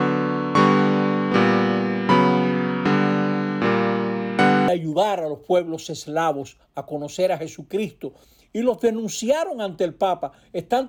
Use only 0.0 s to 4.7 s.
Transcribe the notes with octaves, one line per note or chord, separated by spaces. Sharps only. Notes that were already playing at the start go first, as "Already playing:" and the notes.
Already playing: D3 F#3 B3 C#6
D3 G3 B3 C#6
A#2 G3 B3
C#3 F#3 B3 B5
D3 G3 B3
A#2 G3 A#3
D3 G3 B3 F#5